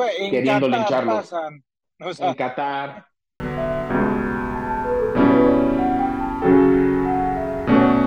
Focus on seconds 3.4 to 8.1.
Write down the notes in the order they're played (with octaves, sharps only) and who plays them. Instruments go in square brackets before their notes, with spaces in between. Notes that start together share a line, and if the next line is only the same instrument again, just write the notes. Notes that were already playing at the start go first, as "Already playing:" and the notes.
Already playing: [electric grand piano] D3 F#3 B3
[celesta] E5
[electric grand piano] C#2 B2 G3
[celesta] A5
A5
B4
A4
[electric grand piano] B2 G3 C#4 E4 [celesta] D5
[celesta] C#5
B4
C#5
D5
F#5
G5
A5
[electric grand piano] C#3 F#3 C#4 F#4 A4 [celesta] G5
[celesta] F#5
E5
[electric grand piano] B2 A3 C#4 F#4 [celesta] D5
[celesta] C#5
D5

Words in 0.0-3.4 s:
queriendo lincharlos. pasan. O sea, en Qatar,